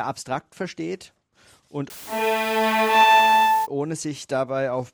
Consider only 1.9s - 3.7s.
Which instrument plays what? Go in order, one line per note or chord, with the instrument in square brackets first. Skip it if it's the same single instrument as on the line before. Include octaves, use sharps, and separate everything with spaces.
[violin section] A3
[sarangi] A5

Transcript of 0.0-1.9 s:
abstrakt versteht und